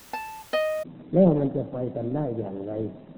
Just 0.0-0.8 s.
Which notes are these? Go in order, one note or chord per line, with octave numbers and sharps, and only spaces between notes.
A5
D#5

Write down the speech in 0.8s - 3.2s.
แล้วมันจะไปกันได้อย่างไร